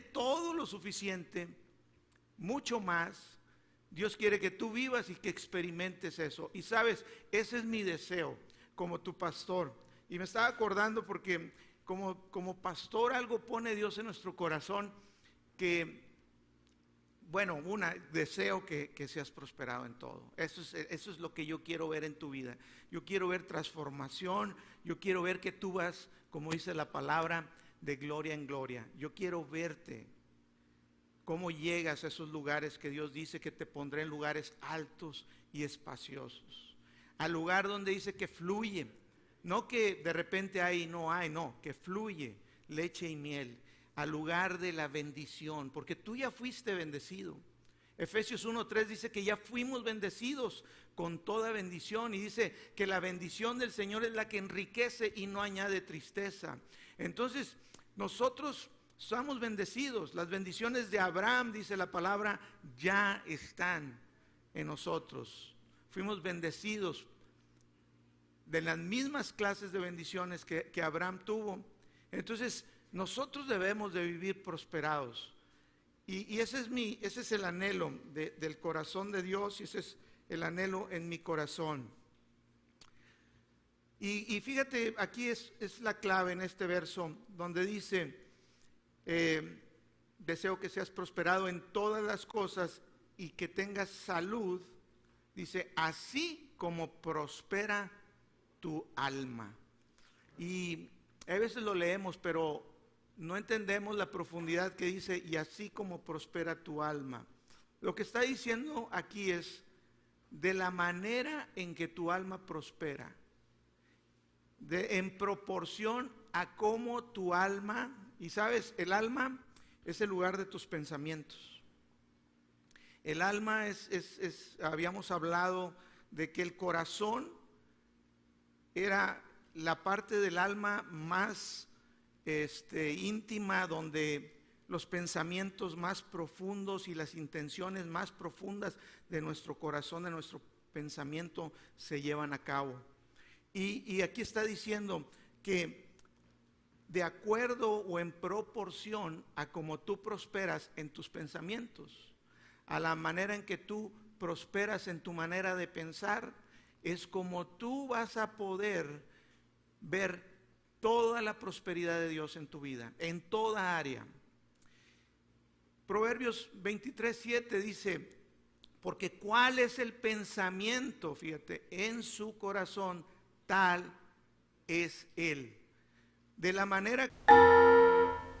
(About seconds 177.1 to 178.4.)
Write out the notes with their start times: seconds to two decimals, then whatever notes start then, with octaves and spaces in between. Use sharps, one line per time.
177.28 F2 A#4 G#5 A5 A6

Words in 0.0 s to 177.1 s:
todo lo suficiente, mucho más, Dios quiere que tú vivas y que experimentes eso. Y sabes, ese es mi deseo como tu pastor. Y me estaba acordando porque como, como pastor algo pone Dios en nuestro corazón que bueno, una, deseo que, seas prosperado en todo. Eso es, eso es lo que yo quiero ver en tu vida. Yo quiero ver transformación, yo quiero ver que tú vas, como dice la palabra, de gloria en gloria. Yo quiero verte cómo llegas a esos lugares que Dios dice que te pondré en lugares altos y espaciosos. Al lugar donde dice que fluye. No que de repente hay no hay, no, que fluye leche y miel al lugar de la bendición, porque tú ya fuiste bendecido. Efesios 1.3 dice que ya fuimos bendecidos con toda bendición y dice que la bendición del Señor es la que enriquece y no añade tristeza. Entonces, nosotros somos bendecidos. Las bendiciones de Abraham, dice la palabra, ya están en nosotros. Fuimos bendecidos de las mismas clases de bendiciones que, que Abraham tuvo. Entonces, nosotros debemos de vivir prosperados. Y, ese, es mi, ese es el anhelo del corazón de Dios y ese es el anhelo en mi corazón. Y, fíjate, aquí es, la clave en este verso donde dice, eh, deseo que seas prosperado en todas las cosas y que tengas salud, dice, así como prospera tu alma. Y a veces lo leemos, pero no entendemos la profundidad que dice, y así como prospera tu alma. Lo que está diciendo aquí es de la manera en que tu alma prospera, de, en proporción a cómo tu alma, y sabes, el alma es el lugar de tus pensamientos. El alma es, es habíamos hablado de que el corazón era la parte del alma más este, íntima donde los pensamientos más profundos y las intenciones más profundas de nuestro corazón, de nuestro pensamiento, se llevan a cabo. Y aquí está diciendo que de acuerdo o en proporción a como tú prosperas en tus pensamientos, a la manera en que tú prosperas en tu manera de pensar, es como tú vas a poder ver toda la prosperidad de Dios en tu vida, en toda área. Proverbios 23, 7 dice, porque cuál es el pensamiento, fíjate, en su corazón, tal es Él. De la manera